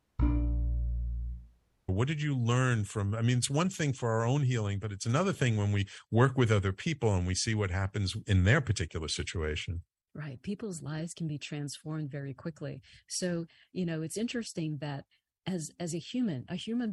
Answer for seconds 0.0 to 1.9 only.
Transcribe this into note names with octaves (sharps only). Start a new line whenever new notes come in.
A#1 D4